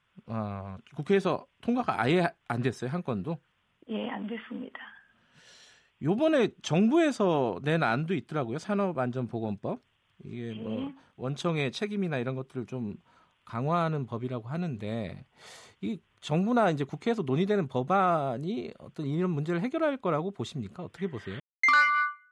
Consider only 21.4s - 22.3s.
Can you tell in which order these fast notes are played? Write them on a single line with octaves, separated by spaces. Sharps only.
C7 D6 F#6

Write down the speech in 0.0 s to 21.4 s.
아, 국회에서 통과가 아예 안 됐어요, 한 건도? 예, 안 됐습니다. 요번에 정부에서 낸 안도 있더라고요. 산업안전보건법. 이게 뭐 네. 원청의 책임이나 이런 것들을 좀 강화하는 법이라고 하는데 이 정부나 이제 국회에서 논의되는 법안이 어떤 이런 문제를 해결할 거라고 보십니까? 어떻게 보세요?